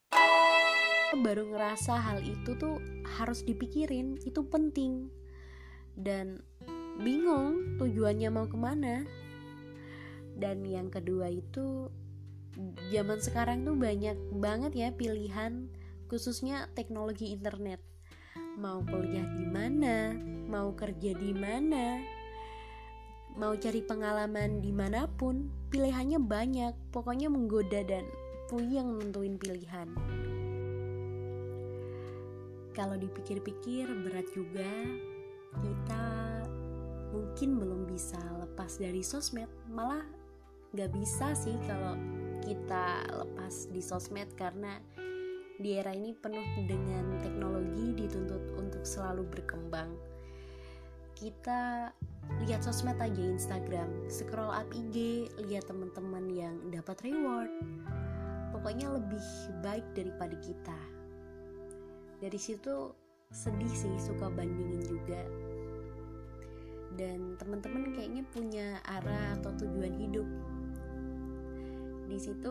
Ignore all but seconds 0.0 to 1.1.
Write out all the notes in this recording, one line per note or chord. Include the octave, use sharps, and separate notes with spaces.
E3 G#4 E5 B5